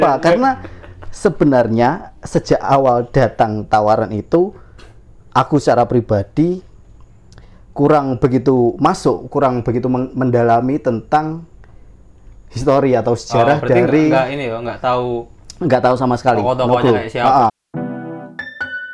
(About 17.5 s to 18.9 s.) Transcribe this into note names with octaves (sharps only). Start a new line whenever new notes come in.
C3 E3 G3 B3
A6
F#6